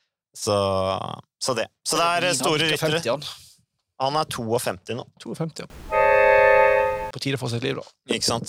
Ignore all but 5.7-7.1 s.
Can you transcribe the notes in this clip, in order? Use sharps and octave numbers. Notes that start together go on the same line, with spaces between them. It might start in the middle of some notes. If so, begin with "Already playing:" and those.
G#4 C5 C#5 D#5 A5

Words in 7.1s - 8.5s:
På tide for sitt liv, da. Ikke sant?